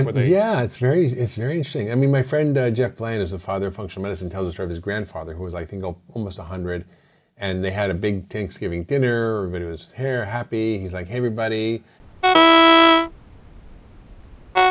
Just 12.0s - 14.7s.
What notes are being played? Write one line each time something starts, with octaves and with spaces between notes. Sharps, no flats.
F#4
E4
F#4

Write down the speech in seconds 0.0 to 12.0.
where they yeah, it's very, it's very interesting. I mean, my friend uh, Jeff Bland is the father of functional medicine. Tells the story of his grandfather, who was, I think, almost hundred, and they had a big Thanksgiving dinner. Everybody was here, happy. He's like, "Hey, everybody,